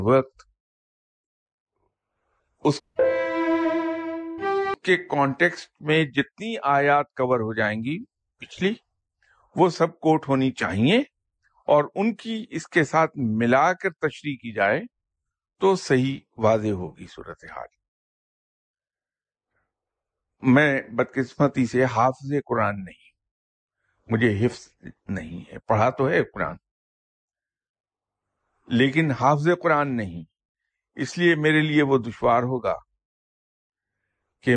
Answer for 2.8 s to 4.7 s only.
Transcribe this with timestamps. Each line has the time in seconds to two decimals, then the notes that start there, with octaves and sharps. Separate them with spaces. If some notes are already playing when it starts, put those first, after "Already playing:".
2.99 E4 C5
4.41 G4